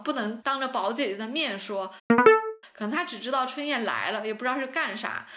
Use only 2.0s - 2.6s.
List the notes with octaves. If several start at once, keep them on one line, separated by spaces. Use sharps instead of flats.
A#3
B3
A4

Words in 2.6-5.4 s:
可能他只知道春燕来了，也不知道是干啥。